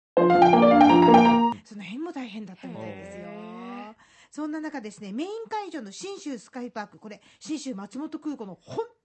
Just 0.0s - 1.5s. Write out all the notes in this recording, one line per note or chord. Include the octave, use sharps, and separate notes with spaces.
F3 C5
F5
F3
G5
A#3 G5
D5
G2 F5
G5
F3 A#5
A#5
A#3
G5
A#3 A#5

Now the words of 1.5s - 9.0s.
その辺も大変だったみたいですよそんな中ですねメイン会場の信州スカイパークこれ信州松本空港の本